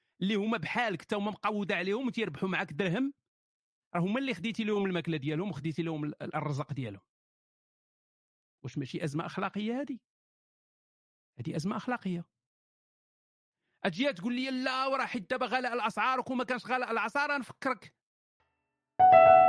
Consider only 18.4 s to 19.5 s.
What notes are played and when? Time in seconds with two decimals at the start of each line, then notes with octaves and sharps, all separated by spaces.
18.99 F#5
19.12 E5
19.26 F#5